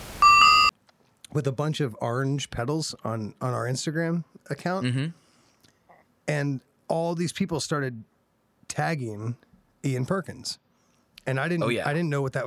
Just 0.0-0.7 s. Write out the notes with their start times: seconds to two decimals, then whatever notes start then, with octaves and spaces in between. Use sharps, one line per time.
0.22 D6
0.41 D#6